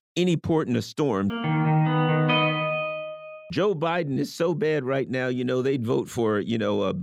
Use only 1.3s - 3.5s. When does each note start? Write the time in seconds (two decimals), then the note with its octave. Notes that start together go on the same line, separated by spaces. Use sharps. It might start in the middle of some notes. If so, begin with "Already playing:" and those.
Already playing: A#3
1.44 D#3
1.65 D#3
1.86 B3
2.09 D#3
2.29 B3 D#5